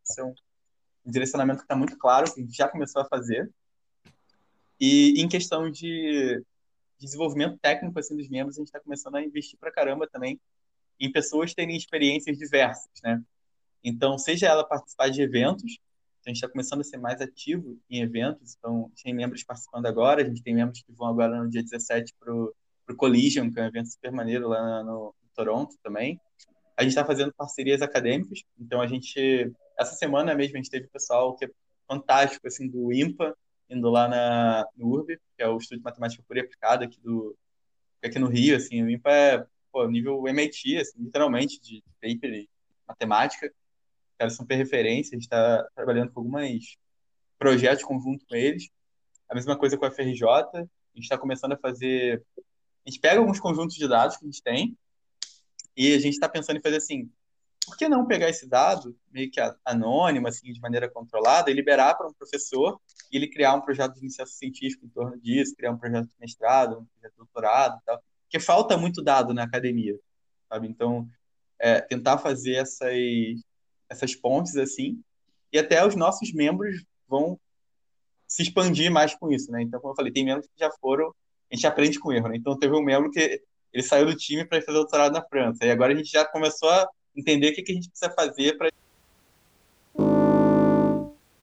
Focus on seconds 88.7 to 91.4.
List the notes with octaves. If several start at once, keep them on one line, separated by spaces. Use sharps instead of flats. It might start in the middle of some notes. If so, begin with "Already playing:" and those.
G#1 D4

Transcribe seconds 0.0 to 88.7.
Isso é um, direcionamento que está muito claro, que a gente já começou a fazer. E em questão de desenvolvimento técnico assim, dos membros, a gente está começando a investir para caramba também em pessoas terem experiências diversas, né? Então, seja ela participar de eventos, a gente está começando a ser mais ativo em eventos, então tem membros participando agora, a gente tem membros que vão agora no dia 17 para o Collision, que é um evento super maneiro lá no, no Toronto também. A gente está fazendo parcerias acadêmicas, então a gente, essa semana mesmo, a gente teve pessoal que é fantástico, assim, do IMPA, indo lá na, no URB, que é o Estudo de Matemática Pura e Aplicada aqui, do, aqui no Rio, assim, o IMPA é pô, nível MIT, assim, literalmente, de paper e matemática, caras são referência, a gente está trabalhando com alguns projetos conjunto com eles. A mesma coisa com a FRJ, a gente está começando a fazer. A gente pega alguns conjuntos de dados que a gente tem e a gente está pensando em fazer assim: por que não pegar esse dado, meio que anônimo, assim, de maneira controlada, e liberar para um professor e ele criar um projeto de iniciação científica em torno disso, criar um projeto de mestrado, um projeto de doutorado e tal? Porque falta muito dado na academia, sabe? Então, é, tentar fazer essas, essas pontes assim, e até os nossos membros vão se expandir mais com isso, né? Então, como eu falei, tem membros que já foram, a gente aprende com erro, né? Então, teve um membro que ele saiu do time para fazer doutorado na França, e agora a gente já começou a entender o que, que a gente precisa fazer para